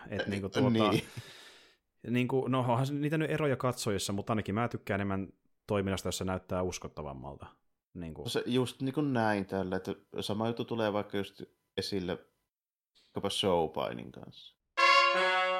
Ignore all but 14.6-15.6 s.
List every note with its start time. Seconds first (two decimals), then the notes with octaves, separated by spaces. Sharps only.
14.76 F4 C#5
15.14 F#3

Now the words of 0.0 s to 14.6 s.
Että niin kuin tuota, niin. Niin kuin, no onhan niitä nyt eroja katsojissa, mutta ainakin mä tykkään enemmän toiminnasta, jossa näyttää uskottavammalta. Niin kuin. Se just niin kuin näin tällä, että sama juttu tulee vaikka just esille vaikkapa showpainin kanssa.